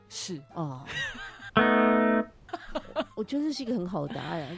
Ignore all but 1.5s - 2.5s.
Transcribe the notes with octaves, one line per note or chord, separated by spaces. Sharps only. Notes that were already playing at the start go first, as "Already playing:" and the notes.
A3 B3 D#4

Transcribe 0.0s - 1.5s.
是哦，